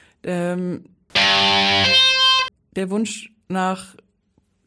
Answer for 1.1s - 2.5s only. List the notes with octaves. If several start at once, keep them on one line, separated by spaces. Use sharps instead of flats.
G2
C5